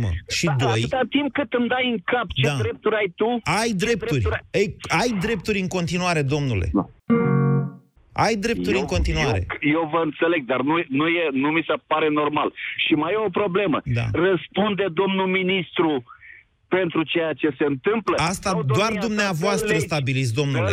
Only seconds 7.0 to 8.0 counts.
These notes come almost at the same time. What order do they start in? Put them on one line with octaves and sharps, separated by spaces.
A#3 E3 F#3 C#3